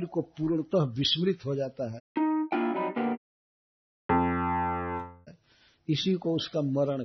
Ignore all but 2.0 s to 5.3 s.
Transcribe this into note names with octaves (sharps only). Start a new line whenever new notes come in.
D#4
A#3 D4 E4 F4 G5
F2 F#3 G3 D#4 B5
A#2 D3 A#3 B3 G4
F2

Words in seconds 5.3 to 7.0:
है, इसी को उसका मरण